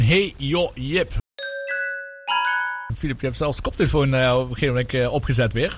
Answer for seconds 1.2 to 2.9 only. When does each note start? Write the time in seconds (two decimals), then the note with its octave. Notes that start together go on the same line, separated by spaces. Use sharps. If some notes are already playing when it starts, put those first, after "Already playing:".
1.39 C#5 G6
1.67 F#6 G#6 B6 E7
2.28 G#5 A#5 B5 F6 G#6
2.45 F#6 G#6 C#7 G7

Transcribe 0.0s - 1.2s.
Hey, yo, Jip.